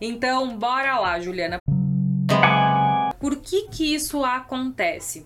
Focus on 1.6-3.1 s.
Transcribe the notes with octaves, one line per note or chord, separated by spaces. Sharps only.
C#3 F#3
C3 G#3 B3
F#5 G#5 D6